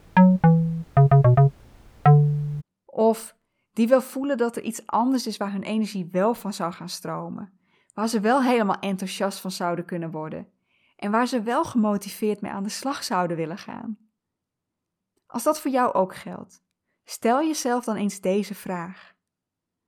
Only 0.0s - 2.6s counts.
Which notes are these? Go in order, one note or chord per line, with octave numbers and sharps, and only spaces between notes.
F#3
E3
C#3
C#3
B2
C#3
D3